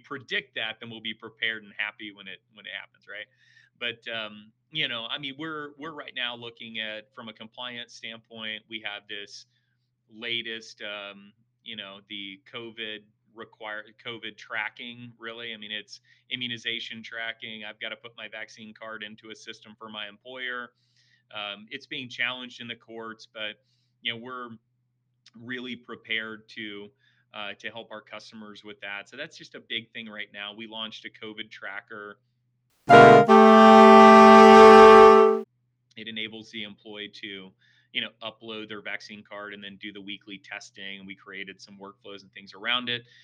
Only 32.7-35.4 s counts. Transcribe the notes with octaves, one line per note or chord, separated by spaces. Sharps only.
B2 D3 G#3 A3 A#4 F5
A3 G4